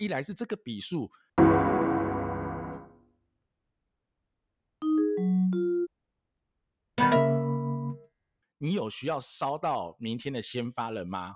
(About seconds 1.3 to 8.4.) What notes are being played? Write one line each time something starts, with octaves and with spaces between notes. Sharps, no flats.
G1 C#2 E3 F#4
D#4
G#4
F#3
F4
D#3 G3 B3
C#3 A#3 A#4 E5 B5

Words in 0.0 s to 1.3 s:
一来是这个比数。